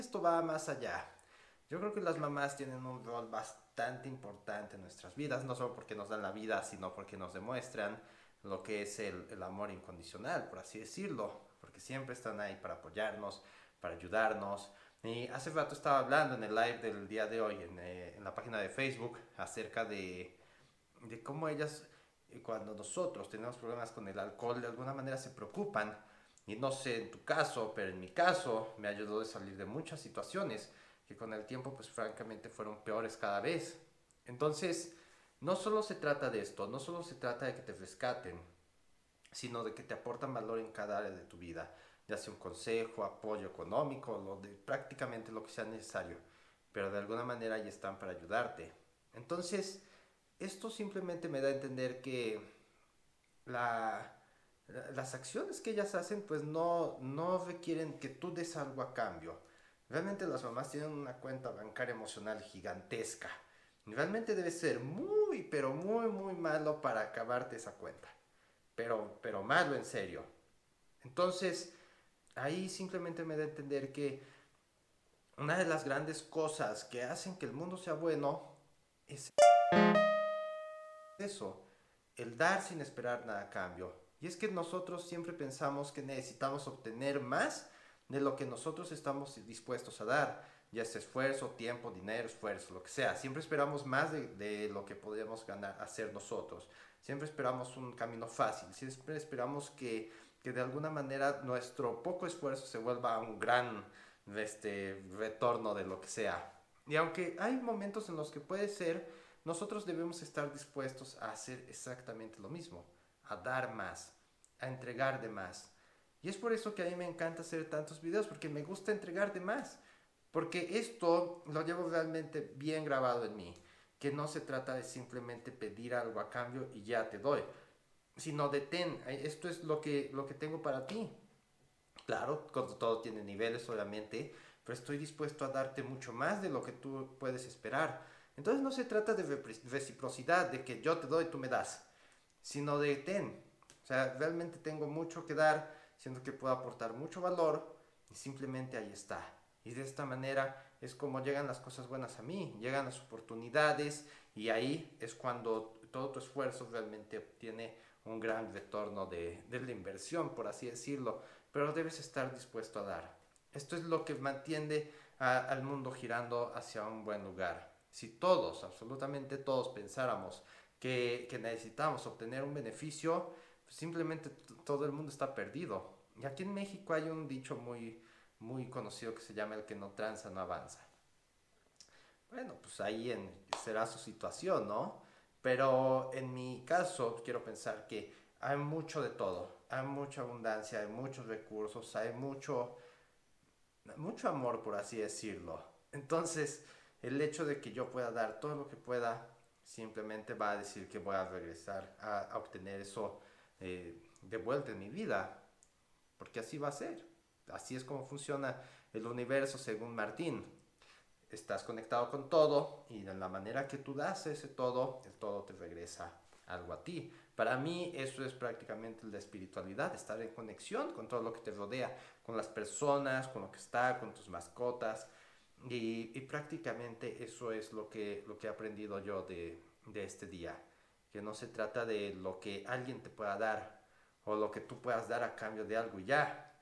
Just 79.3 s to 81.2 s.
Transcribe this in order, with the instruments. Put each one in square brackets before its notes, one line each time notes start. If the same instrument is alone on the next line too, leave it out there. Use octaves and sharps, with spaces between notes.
[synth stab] D5 F5
[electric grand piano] F3 G#3
D#5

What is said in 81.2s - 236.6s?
eso, el dar sin esperar nada a cambio. Y es que nosotros siempre pensamos que necesitamos obtener más de lo que nosotros estamos dispuestos a dar ya sea esfuerzo, tiempo, dinero, esfuerzo, lo que sea. Siempre esperamos más de, lo que podemos ganar, hacer nosotros. Siempre esperamos un camino fácil. Siempre esperamos que, que de alguna manera nuestro poco esfuerzo se vuelva un gran este, retorno de lo que sea. Y aunque hay momentos en los que puede ser, nosotros debemos estar dispuestos a hacer exactamente lo mismo, a dar más, a entregar de más. Y es por eso que a mí me encanta hacer tantos videos, porque me gusta entregar de más. Porque esto lo llevo realmente bien grabado en mí, que no se trata de simplemente pedir algo a cambio y ya te doy, sino de ten, esto es lo que, lo que tengo para ti. Claro, todo tiene niveles obviamente, pero estoy dispuesto a darte mucho más de lo que tú puedes esperar. Entonces no se trata de reciprocidad, de que yo te doy tú me das, sino de ten. O sea, realmente tengo mucho que dar, siento que puedo aportar mucho valor y simplemente ahí está. Y de esta manera es como llegan las cosas buenas a mí, llegan las oportunidades y ahí es cuando todo tu esfuerzo realmente obtiene un gran retorno de, la inversión, por así decirlo, pero debes estar dispuesto a dar. Esto es lo que mantiene al mundo girando hacia un buen lugar. Si todos, absolutamente todos, pensáramos que, que necesitamos obtener un beneficio, pues simplemente todo el mundo está perdido. Y aquí en México hay un dicho muy, muy conocido que se llama el que no tranza no avanza. Bueno, pues ahí en, será su situación, ¿no? Pero en mi caso quiero pensar que hay mucho de todo, hay mucha abundancia, hay muchos recursos, hay mucho, mucho amor, por así decirlo. Entonces, el hecho de que yo pueda dar todo lo que pueda, simplemente va a decir que voy a regresar a, obtener eso eh, de vuelta en mi vida, porque así va a ser. Así es como funciona el universo según Martín. Estás conectado con todo y de la manera que tú das ese todo, el todo te regresa algo a ti. Para mí eso es prácticamente la espiritualidad, estar en conexión con todo lo que te rodea, con las personas, con lo que está, con tus mascotas. Y, prácticamente eso es lo que, lo que he aprendido yo de, de este día. Que no se trata de lo que alguien te pueda dar o lo que tú puedas dar a cambio de algo ya,